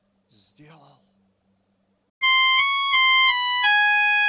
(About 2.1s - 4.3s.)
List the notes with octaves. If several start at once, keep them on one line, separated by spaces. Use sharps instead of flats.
C6
C#6
C6
B5
G#5